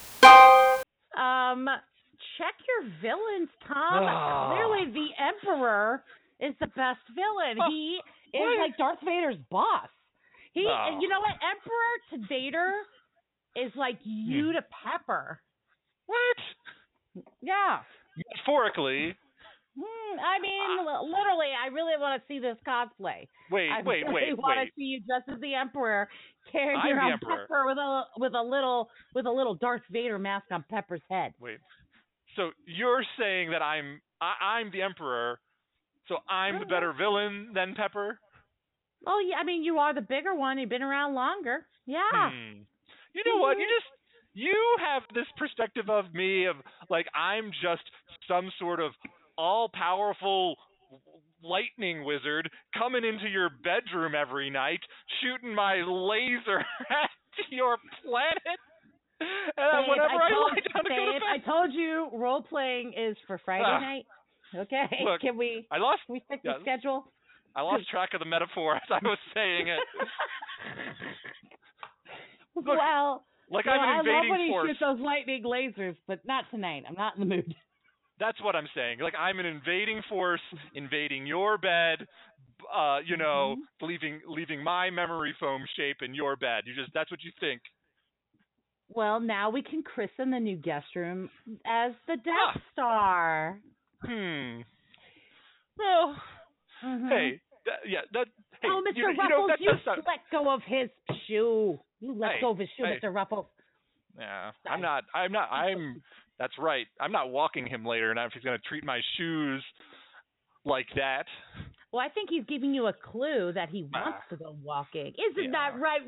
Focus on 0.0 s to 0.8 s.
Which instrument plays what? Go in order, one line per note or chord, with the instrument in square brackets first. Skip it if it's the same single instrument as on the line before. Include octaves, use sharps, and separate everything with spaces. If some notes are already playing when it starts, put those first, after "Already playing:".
[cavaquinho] C5 G5 D#6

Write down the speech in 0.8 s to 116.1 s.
Um, check your villains, Tom. Ah. Clearly, the Emperor is the best villain. Oh, he is what? like Darth Vader's boss. He, Oh. you know what, Emperor to Vader is like you Hmm. to Pepper. What? Yeah. Metaphorically. Hmm, I mean, li- literally, I really want to see this cosplay. Wait, I wait, really wait, want to see you dressed as the Emperor, carrying I'm around. Pepper with a with a little with a little Darth Vader mask on Pepper's head. Wait. So you're saying that I'm I, I'm the emperor, so I'm the better villain than Pepper? Oh yeah, I mean, you are the bigger one. You've been around longer. Yeah. Hmm. You know what? You just you have this perspective of me of like I'm just some sort of all-powerful lightning wizard coming into your bedroom every night, shooting my laser at your planet. And Babe, whenever I, told, lie down to babe, to I told you role playing is for Friday Ah. night. Okay, Look, can we I lost can we stick yeah. to schedule? I lost track of the metaphor as I was saying it. Look, well, Like well, I'm an I love invading when he shoots those lightning lasers, but not tonight. I'm not in the mood. That's what I'm saying. Like I'm an invading force, invading your bed. Uh, you know, Mm-hmm. leaving leaving my memory foam shape in your bed. You just that's what you think. Well, now we can christen the new guest room as the Death Ah. Star. Hmm. Well, Mhm. hey, that, yeah, that. Hey, oh, Mr. you, you know, Ruffles, that you, let go of his shoe. You let Hey, go of his shoe, hey. Mr. Ruffles. Yeah, I'm not. I'm not. I'm. That's right. I'm not walking him later. Now, if he's gonna treat my shoes like that, Well, I think he's giving you a clue that he wants Ah. to go walking. Isn't Yeah. that right,